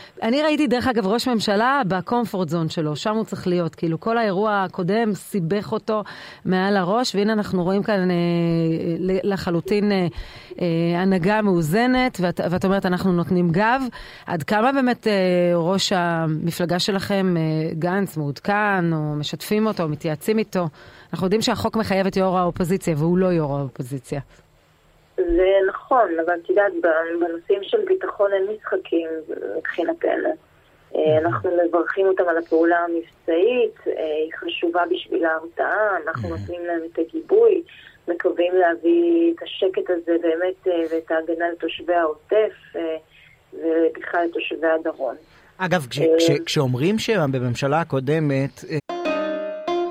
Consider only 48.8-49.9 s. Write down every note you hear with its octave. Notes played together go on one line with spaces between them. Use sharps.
F4
G3 D4 D#4
F4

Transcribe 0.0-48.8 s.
אני ראיתי דרך אגב ראש ממשלה בקומפורט זון שלו, שם הוא צריך להיות, כאילו כל האירוע הקודם סיבך אותו מעל הראש, והנה אנחנו רואים כאן אה, לחלוטין אה, אה, הנהגה מאוזנת, ואת, ואת אומרת אנחנו נותנים גב. עד כמה באמת אה, ראש המפלגה שלכם גנץ מעודכן, או משתפים אותו, או מתייעצים איתו. אנחנו יודעים שהחוק מחייב את יו"ר האופוזיציה, והוא לא יו"ר האופוזיציה. זה נכון, אבל את יודעת, בנושאים של ביטחון אין משחקים מבחינתנו. אנחנו מברכים אותם על הפעולה המבצעית, היא חשובה בשביל ההרתעה, אנחנו נותנים להם את הגיבוי, מקווים להביא את השקט הזה באמת ואת ההגנה לתושבי העוטף ובכלל לתושבי הדרום. אגב, כש, כש, כשאומרים שבממשלה הקודמת,